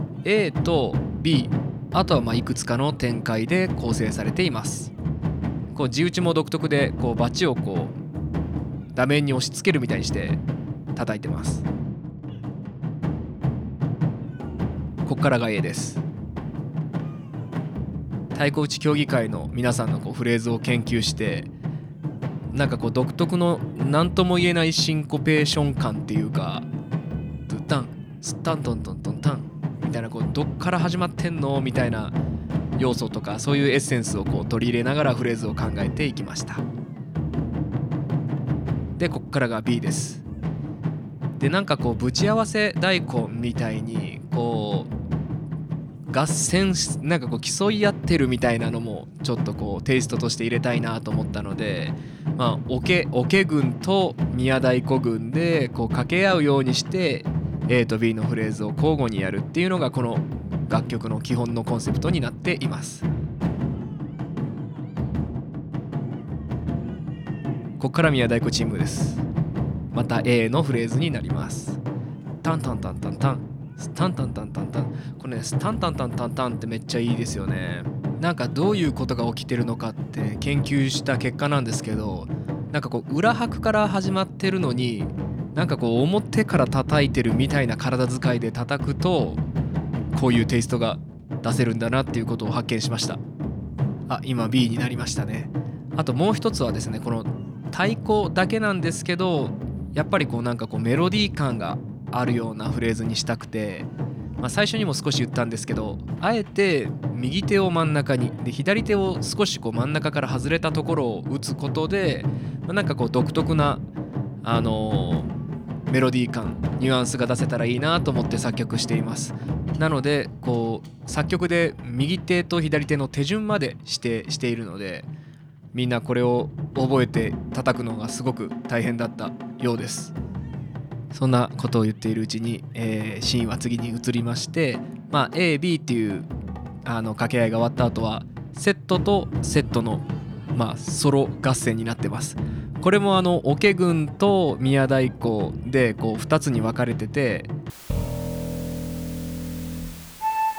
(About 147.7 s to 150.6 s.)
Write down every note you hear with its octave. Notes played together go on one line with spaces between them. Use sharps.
E1
A5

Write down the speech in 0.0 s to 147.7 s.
A と B あとはまあいくつかの展開で構成されています。こう地打ちも独特でこうバチをこう画面に押し付けるみたいにして叩いてます。こっからが A です。太鼓打ち競技会の皆さんのこうフレーズを研究してなんかこう独特の何とも言えないシンコペーション感っていうかドゥタンスタントントントンタンみたいなこうどっから始まってんの？みたいな要素とかそういうエッセンスをこう取り入れながらフレーズを考えていきました。でこっからが B です。でなんかこうぶち合わせ大根みたいにこう合戦なんかこう競い合ってるみたいなのもちょっとこうテイストとして入れたいなと思ったのでまあ桶桶軍と宮太鼓軍でこう掛け合うようにして A と B のフレーズを交互にやるっていうのがこの 楽曲の基本のコンセプトになっています。ここから宮太鼓チームです。また A のフレーズになります。タンタンタンタンタン。スタンタンタンタンタン。これねスタンタンタンタンタンってめっちゃいいですよね。なんかどういうことが起きてるのかって研究した結果なんですけどなんかこう裏拍から始まってるのになんかこう表から叩いてるみたいな体使いで叩くとこういうテイストが出せるんだなっていうことを発見しました。あ今 B になりましたね。あともう一つはですねこの太鼓だけなんですけどやっぱりこうなんかこうメロディー感があるようなフレーズにしたくて、まあ、最初にも少し言ったんですけどあえて右手を真ん中にで左手を少しこう真ん中から外れたところを打つことで、まあ、なんかこう独特なあのーメロディー感ニュアンスが出せたらいいなと思って作曲しています。なのでこう作曲で右手と左手の手順までしてしているのでみんなこれを覚えて叩くのがすごく大変だったようです。そんなことを言っているうちに、えーシーンは次に移りまして、まあ、AB っていう あの掛け合いが終わった後はセットとセットの、まあ、ソロ合戦になってます。これもあの桶軍と宮大工でこう2つに分かれてて